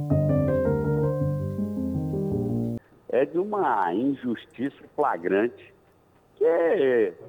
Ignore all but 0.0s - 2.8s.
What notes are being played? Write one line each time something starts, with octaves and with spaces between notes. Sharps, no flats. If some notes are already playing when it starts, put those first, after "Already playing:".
Already playing: D3
G1 D#5
F2 D5
G3 C5
D2 A#4
D3 A#4
A#4
D3 C5
G1
G2
G#3
F2
D#3
G3
A#1
A#2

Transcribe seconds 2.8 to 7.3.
é de uma injustiça flagrante. Que